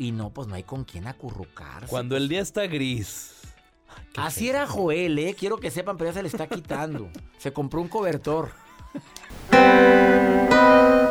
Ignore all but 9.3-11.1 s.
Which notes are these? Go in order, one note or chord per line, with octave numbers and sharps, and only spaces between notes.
G3 B3 C4 B4
C4 B4 D#5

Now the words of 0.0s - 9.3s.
Y no, pues no hay con quién acurrucarse. Cuando el día está gris. Así era Joel, ¿eh? Quiero que sepan, pero ya se le está quitando. se compró un cobertor.